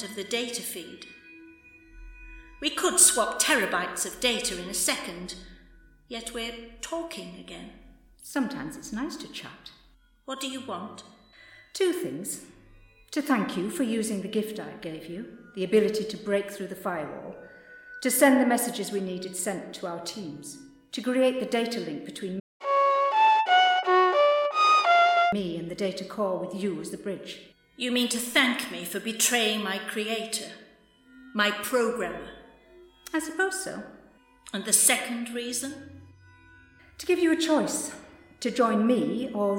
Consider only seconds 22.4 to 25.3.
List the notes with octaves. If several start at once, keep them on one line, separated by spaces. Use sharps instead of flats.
C#5
A5
F#5
F#4
D5
D#6
F5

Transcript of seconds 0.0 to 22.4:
of the data feed. We could swap terabytes of data in a second, yet we're talking again. Sometimes it's nice to chat. What do you want? Two things. To thank you for using the gift I gave you, the ability to break through the firewall, to send the messages we needed sent to our teams, to create the data link between